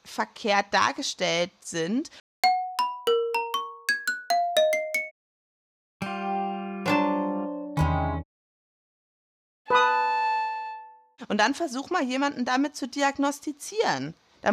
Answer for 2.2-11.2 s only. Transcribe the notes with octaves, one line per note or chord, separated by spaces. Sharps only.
F#5
B5
A#4
A#5
C#6
G#6
F#6
F5
D#5
C7
C#7
G3 F4 G4
F#3 D4 C5 A5
E2 C3 D#3 G#3 C#4 E4
B4 A5 D#6